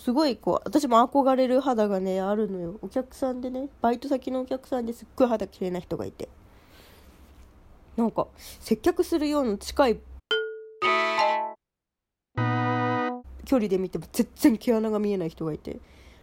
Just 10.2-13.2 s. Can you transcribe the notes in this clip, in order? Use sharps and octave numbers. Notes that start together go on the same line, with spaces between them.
A4
A3 E4 F#4 D#6 C#7
D#5 G#5 A5 C6
A#2 B3 D#4 B4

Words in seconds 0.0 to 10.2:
すごいこう私も憧れる肌がねあるのよ。お客さんでねバイト先のお客さんですっごい肌綺麗な人がいて。なんか接客するような近い